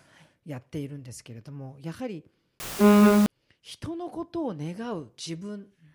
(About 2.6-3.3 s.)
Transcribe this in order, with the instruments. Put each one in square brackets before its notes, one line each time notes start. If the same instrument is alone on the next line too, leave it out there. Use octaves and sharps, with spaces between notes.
[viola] G#3